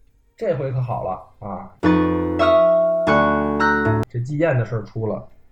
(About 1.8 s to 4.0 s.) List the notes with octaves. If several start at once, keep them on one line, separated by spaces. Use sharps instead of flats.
F2 D#4 B4 C#6 A6
E5 C#6 D#6 F6
D2 A4 G#5 C#6 F#6 C#7
A#5 E6 F#6 G6 A#6
A2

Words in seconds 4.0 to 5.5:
这季彦的事儿出了，